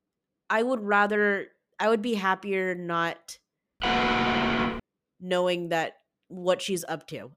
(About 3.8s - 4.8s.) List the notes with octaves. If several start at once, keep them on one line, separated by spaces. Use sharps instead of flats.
A3 A#3 E4 F#4 B4 F#5